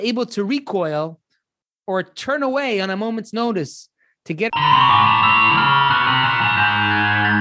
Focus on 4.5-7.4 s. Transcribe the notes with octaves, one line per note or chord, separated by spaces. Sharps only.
D3 A#5
B5
C3 C6
C#6
G#2 D6
A2
A2 E6
D3
C#3 F6
B2 F#6
C3
A#2 F#6
G#2
G#2 G6
F#6 G#6
G6 A6